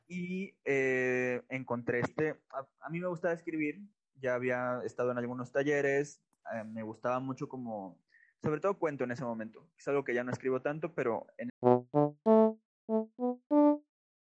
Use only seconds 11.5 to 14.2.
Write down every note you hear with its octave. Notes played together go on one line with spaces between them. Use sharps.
B2
D3
A3
A3
B3
D4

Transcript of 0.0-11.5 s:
Y eh, encontré este, a, a, mí me gustaba escribir, ya había estado en algunos talleres, eh, me gustaba mucho como, sobre todo cuento en ese momento, es algo que ya no escribo tanto, pero en